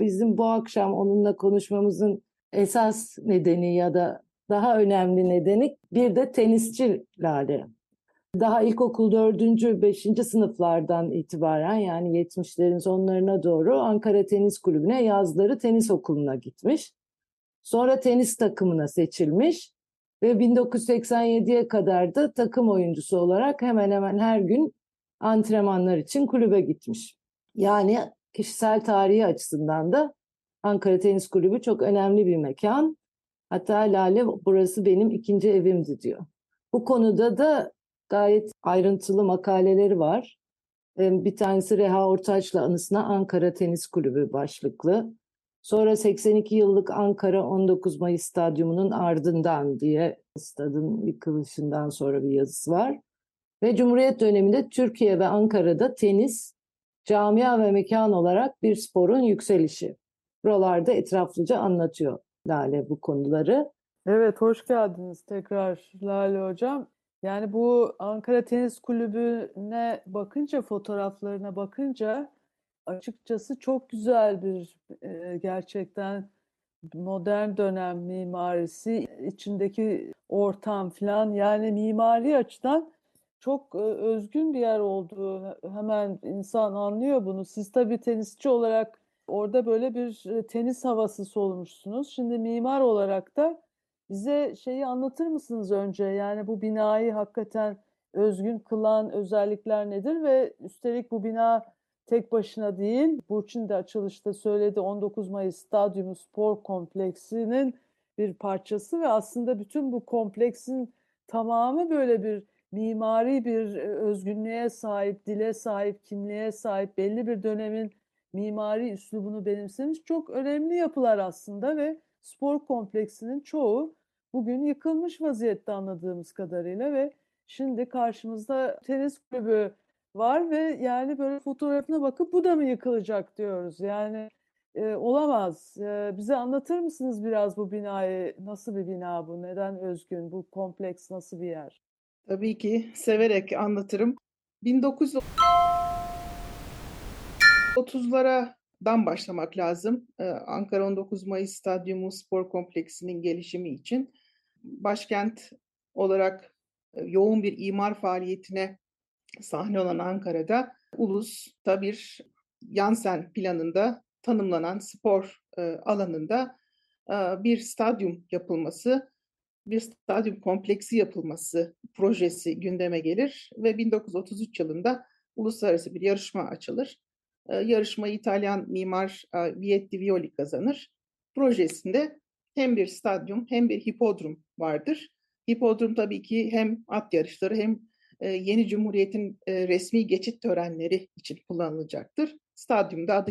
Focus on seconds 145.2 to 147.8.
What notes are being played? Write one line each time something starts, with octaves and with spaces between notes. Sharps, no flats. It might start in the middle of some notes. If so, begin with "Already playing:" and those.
F5 C6 E6
F6 A6 A#6 D7